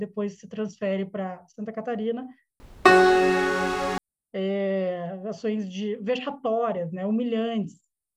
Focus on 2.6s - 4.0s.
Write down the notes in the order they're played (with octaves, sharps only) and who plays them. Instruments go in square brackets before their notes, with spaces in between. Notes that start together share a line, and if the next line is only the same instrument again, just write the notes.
[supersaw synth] F#3 C#4 G#4 C#5 [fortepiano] F#4